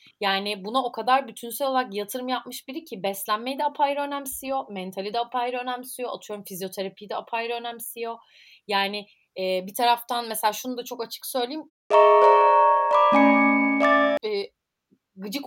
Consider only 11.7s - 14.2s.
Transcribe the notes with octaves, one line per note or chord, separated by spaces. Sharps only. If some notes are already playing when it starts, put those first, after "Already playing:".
G#4 D#5 E5 A#5 C#6
C5 D5 A#5 C#6
D5 B5 D6
A3 C#4 G#5 C#7
D5 E5 D6 A6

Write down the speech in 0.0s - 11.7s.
Yani buna o kadar bütünsel olarak yatırım yapmış biri ki beslenmeyi de apayrı önemsiyor, mentali de apayrı önemsiyor, atıyorum fizyoterapiyi de apayrı önemsiyor. Yani e, bir taraftan mesela şunu da çok açık söyleyeyim,